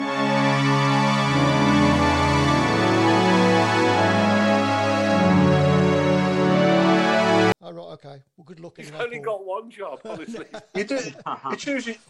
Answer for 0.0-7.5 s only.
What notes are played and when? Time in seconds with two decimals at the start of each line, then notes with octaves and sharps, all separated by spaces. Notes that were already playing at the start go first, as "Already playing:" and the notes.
Already playing: C#3 G#3 C#4 A5 C#6
0.21 B5 D6
0.86 A5 C#6
1.18 E2 C#3 G#3 D4 B5 D6
1.51 A5 C#6
1.83 A5 C#6
2.16 B5 D6
2.48 A2 F#3 B3 E4 A5 C#6
2.81 G#5 B5
3.13 G#5 B5
3.45 F#5 A5
3.78 G#2 G#3 C#4 E5 G#5
4.11 C#5 E5
4.43 C#5 E5
4.75 C#5
5.07 F#2 D3 F#3
5.40 C#5
6.37 A2 F#3 A3 E4 D5 F#5
6.69 E5 G#5
7.03 G#5 B5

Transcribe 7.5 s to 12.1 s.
Oh, right, okay. Well, good luck. He's anyway, only Paul. got one job, honestly. You do. It's usually.